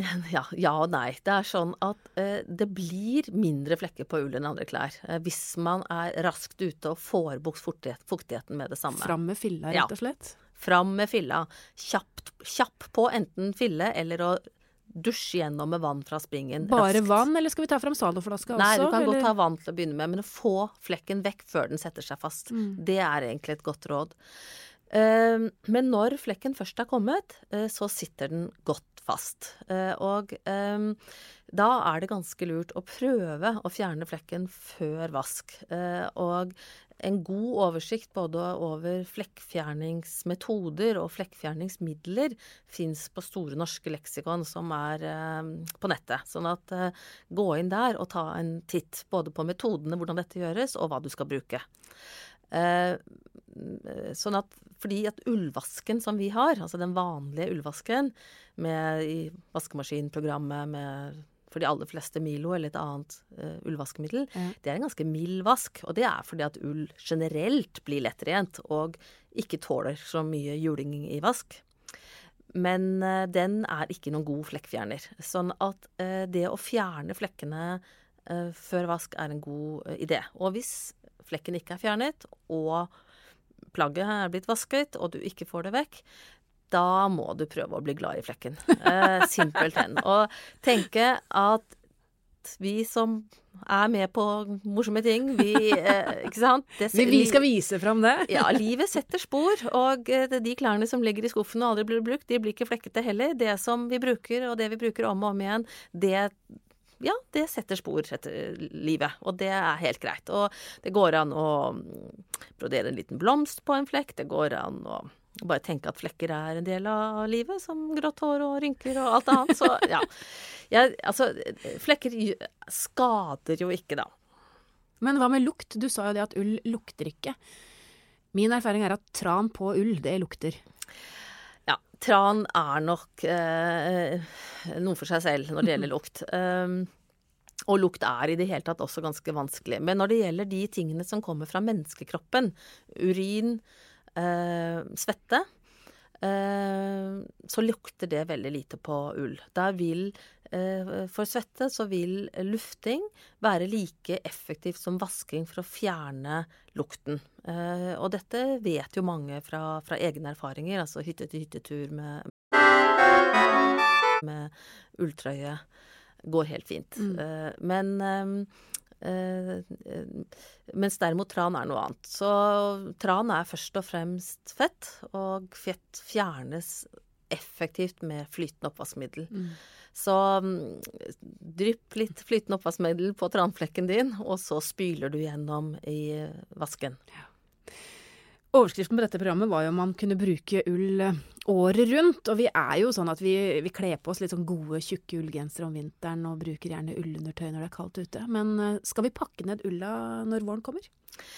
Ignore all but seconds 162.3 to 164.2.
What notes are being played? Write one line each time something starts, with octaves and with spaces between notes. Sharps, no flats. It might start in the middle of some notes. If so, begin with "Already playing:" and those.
C4 D4 G4 G#4 C5 E5
C4 F4 F#4 C5 C#5
A3 F#4 C#5 B5 D#6
C#4 F#4
A5 D6
A4 B4